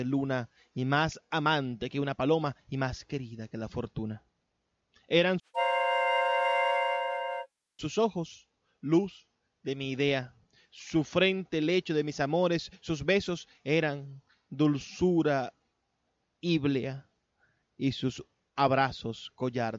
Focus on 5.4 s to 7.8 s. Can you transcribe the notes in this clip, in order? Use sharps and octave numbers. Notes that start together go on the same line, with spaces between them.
C5 C#5 F5 A#5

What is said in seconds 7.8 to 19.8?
sus ojos, luz de mi idea, su frente lecho de mis amores, sus besos eran dulzura íblea, y sus abrazos collar